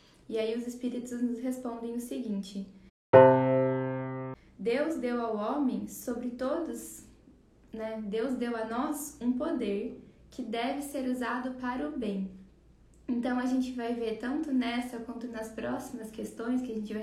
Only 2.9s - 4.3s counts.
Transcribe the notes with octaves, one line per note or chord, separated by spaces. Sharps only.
C3 G4 C5 E5 A5 C6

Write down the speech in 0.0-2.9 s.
E aí os espíritos nos respondem o seguinte: